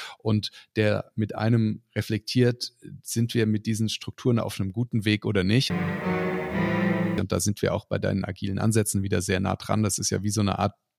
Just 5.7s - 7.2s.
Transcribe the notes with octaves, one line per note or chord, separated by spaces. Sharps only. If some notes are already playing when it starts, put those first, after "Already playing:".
Already playing: G2 D3 F3
D#2 D#3 F#3
A2 E3 F3 G3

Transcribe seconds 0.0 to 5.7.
und der mit einem reflektiert, sind wir mit diesen Strukturen auf einem guten Weg oder nicht.